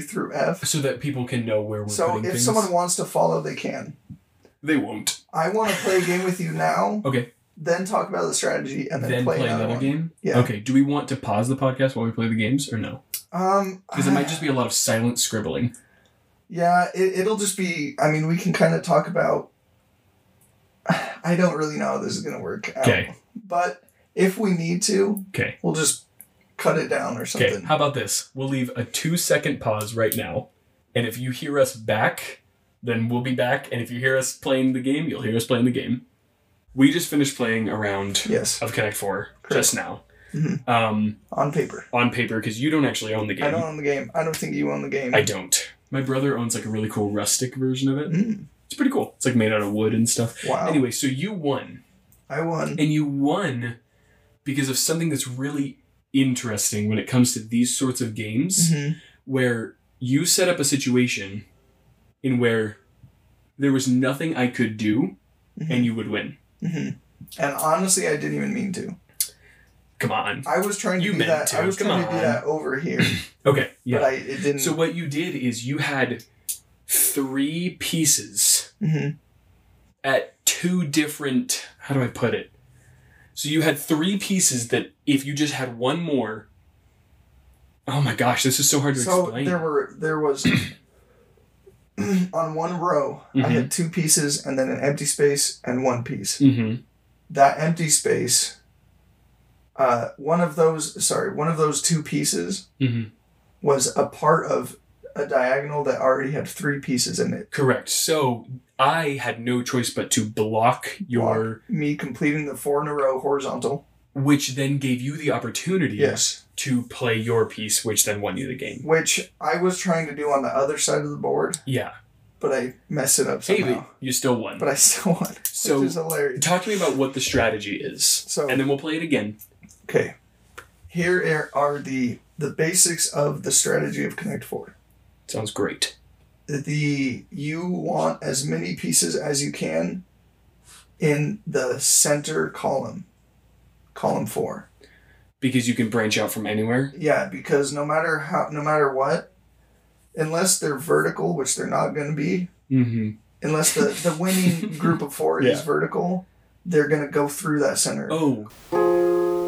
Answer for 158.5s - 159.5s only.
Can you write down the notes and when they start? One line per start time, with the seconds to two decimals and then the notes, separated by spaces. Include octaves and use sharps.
158.72 F3 G#4